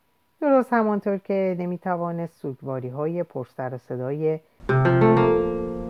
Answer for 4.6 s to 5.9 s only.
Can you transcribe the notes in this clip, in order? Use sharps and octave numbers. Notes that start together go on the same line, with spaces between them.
C3
F3
A3
A#3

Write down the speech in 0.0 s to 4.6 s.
درست همانطور که نمی توانست سوگواری های پرسر و صدای